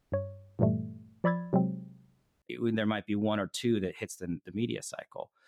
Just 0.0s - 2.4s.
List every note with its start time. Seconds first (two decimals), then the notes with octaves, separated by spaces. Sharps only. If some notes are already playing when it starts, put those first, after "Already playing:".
0.12 G2 C#5
0.59 G2 A#2 E3 G3 A3
1.24 F3 D5 B5 E6 G#6 A6
1.53 C3 F#3 G#3 C4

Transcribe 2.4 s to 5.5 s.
It, there might be one or two that hits the, the media cycle.